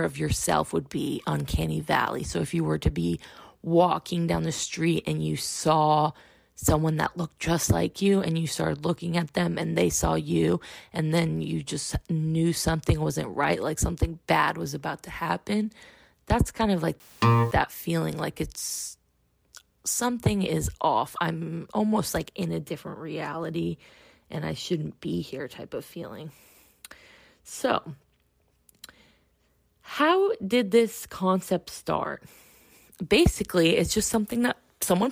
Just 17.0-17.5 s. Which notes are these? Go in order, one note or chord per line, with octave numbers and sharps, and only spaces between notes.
A#2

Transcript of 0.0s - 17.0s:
of yourself would be uncanny valley. So if you were to be walking down the street and you saw someone that looked just like you and you started looking at them and they saw you and then you just knew something wasn't right like something bad was about to happen that's kind of like